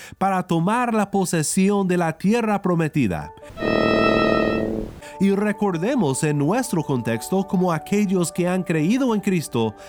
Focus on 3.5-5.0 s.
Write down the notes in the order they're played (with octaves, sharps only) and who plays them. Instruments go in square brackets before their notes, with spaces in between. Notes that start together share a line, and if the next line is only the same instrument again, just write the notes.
[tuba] D#1 [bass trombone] A2 [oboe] D#5 [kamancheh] E5 E6